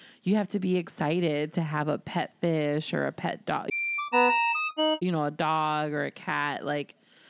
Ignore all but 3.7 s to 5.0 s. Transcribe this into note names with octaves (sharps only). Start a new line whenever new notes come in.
D7
D6
B3 A#5 E7
A#5
D#6
D#4 F#7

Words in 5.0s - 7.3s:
You know, a dog or a cat. Like,